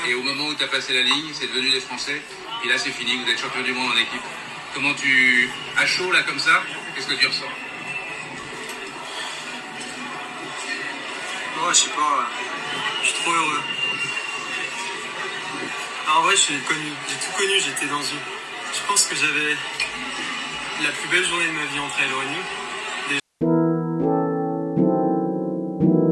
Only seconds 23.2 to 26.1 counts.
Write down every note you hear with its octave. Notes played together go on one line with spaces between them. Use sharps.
E3 B3 E4 A#4
C#4 G4 A4
D#3 F#3 C4 E4 A4
D#3 E3 F#3 A3 B3 E4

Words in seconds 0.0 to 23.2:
et au moment où tu as passé la ligne, c'est devenu les Français. Et là c'est fini, vous êtes champion du monde en équipe. Comment tu as chaud là comme ça? Qu'est-ce que tu ressens? Ouais, je sais pas. Je suis trop heureux. Ah, en vrai, j'ai tout connu. J'étais dans une. Je pense que j'avais la plus belle journée de ma vie en trail revenu. Des